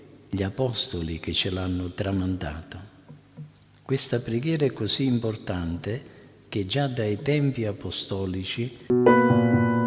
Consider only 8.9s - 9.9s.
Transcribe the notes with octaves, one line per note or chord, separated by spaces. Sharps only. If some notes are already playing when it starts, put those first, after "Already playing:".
Already playing: B2
A#3 B4
A#2
A#2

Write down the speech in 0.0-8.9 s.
gli Apostoli che ce l'hanno tramandato. Questa preghiera è così importante che già dai tempi apostolici